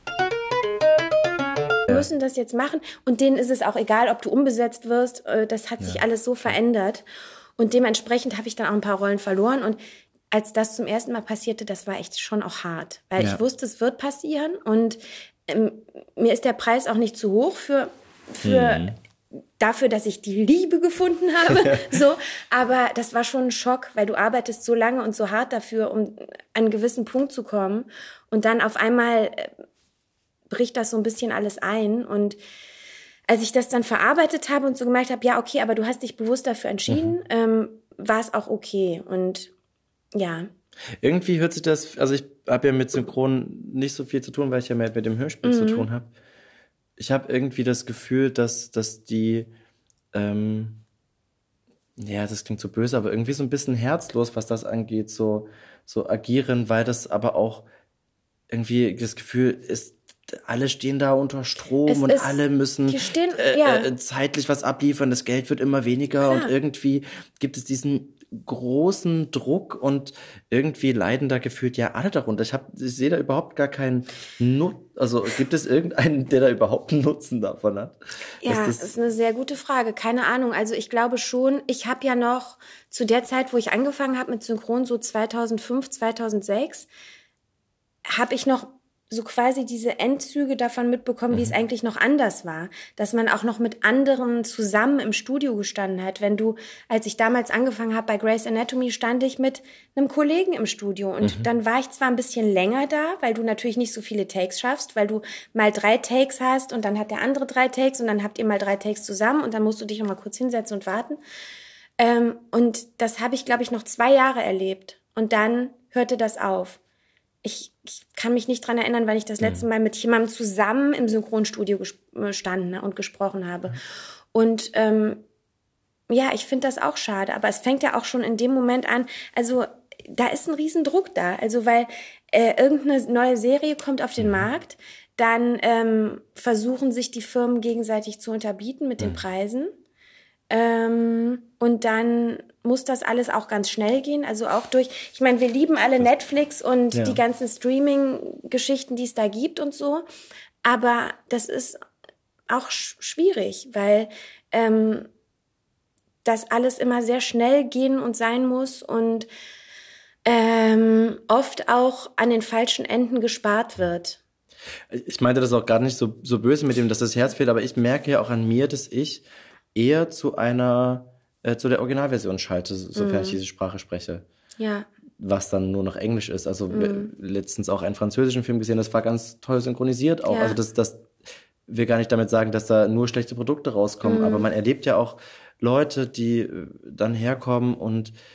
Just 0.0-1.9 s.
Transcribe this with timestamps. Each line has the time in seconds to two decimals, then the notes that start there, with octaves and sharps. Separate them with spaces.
0.07 F5
0.19 F#4
0.31 A#4
0.51 B4
0.63 G#3
0.81 D#4
0.98 E4
1.11 D#5
1.24 F4
1.39 C#4
1.56 D3
1.70 F5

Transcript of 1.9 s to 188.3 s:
wir müssen das jetzt machen. Und denen ist es auch egal, ob du umbesetzt wirst, äh, das hat ja. sich alles so verändert. Und dementsprechend habe ich dann auch ein paar Rollen verloren. Und als das zum ersten Mal passierte, das war echt schon auch hart, weil ja. ich wusste, es wird passieren. Und ähm, mir ist der Preis auch nicht zu hoch für für mhm dafür, dass ich die Liebe gefunden habe. so, aber das war schon ein Schock, weil du arbeitest so lange und so hart dafür, um an einen gewissen Punkt zu kommen. Und dann auf einmal äh, bricht das so ein bisschen alles ein. Und als ich das dann verarbeitet habe und so gemerkt habe, ja, okay, aber du hast dich bewusst dafür entschieden, mhm. ähm, war es auch okay. Und ja. Irgendwie hört sich das, also ich habe ja mit Synchron nicht so viel zu tun, weil ich ja mehr mit dem Hörspiel mhm. zu tun habe ich habe irgendwie das Gefühl, dass, dass die, ähm, ja, das klingt so böse, aber irgendwie so ein bisschen herzlos, was das angeht, so, so agieren, weil das aber auch irgendwie das Gefühl ist, alle stehen da unter Strom es und alle müssen stehen, äh, ja. äh, zeitlich was abliefern, das Geld wird immer weniger Klar. und irgendwie gibt es diesen großen Druck und irgendwie leiden da gefühlt ja alle darunter. Ich, hab, ich sehe da überhaupt gar keinen Nutzen. Also gibt es irgendeinen, der da überhaupt einen Nutzen davon hat? Ja, das ist eine sehr gute Frage. Keine Ahnung. Also ich glaube schon, ich habe ja noch zu der Zeit, wo ich angefangen habe mit Synchron, so 2005, 2006, habe ich noch so quasi diese Endzüge davon mitbekommen, wie es eigentlich noch anders war. Dass man auch noch mit anderen zusammen im Studio gestanden hat. Wenn du, als ich damals angefangen habe bei Grey's Anatomy, stand ich mit einem Kollegen im Studio. Und mhm. dann war ich zwar ein bisschen länger da, weil du natürlich nicht so viele Takes schaffst, weil du mal drei Takes hast und dann hat der andere drei Takes und dann habt ihr mal drei Takes zusammen und dann musst du dich noch mal kurz hinsetzen und warten. Ähm, und das habe ich, glaube ich, noch zwei Jahre erlebt. Und dann hörte das auf ich, ich kann mich nicht dran erinnern, weil ich das letzte. Mal mit jemandem zusammen im Synchronstudio gestanden ne, und gesprochen habe. Mhm. Und ähm, ja, ich finde das auch schade, aber es fängt ja auch schon in dem Moment an, also da ist ein Riesendruck da. Also weil äh, irgendeine neue Serie kommt auf den. Markt, dann ähm, versuchen sich die Firmen gegenseitig zu unterbieten mit den Preisen. Ähm, und dann muss das alles auch ganz schnell gehen. Also auch durch, ich meine, wir lieben alle Netflix und ja. die ganzen Streaming-Geschichten, die es da gibt und so. Aber das ist auch sch schwierig, weil ähm, das alles immer sehr schnell gehen und sein muss und ähm, oft auch an den falschen Enden gespart wird. Ich meinte das auch gar nicht so, so böse mit dem, dass das Herz fehlt, aber ich merke ja auch an mir, dass ich eher zu einer, äh, zu der Originalversion schalte, sofern mhm. ich diese Sprache spreche. Ja. Was dann nur noch Englisch ist. Also mhm. letztens auch einen französischen Film gesehen, das war ganz toll synchronisiert auch. Ja. Also das, das will gar nicht damit sagen, dass da nur schlechte Produkte rauskommen, mhm. aber man erlebt ja auch Leute, die äh, dann herkommen und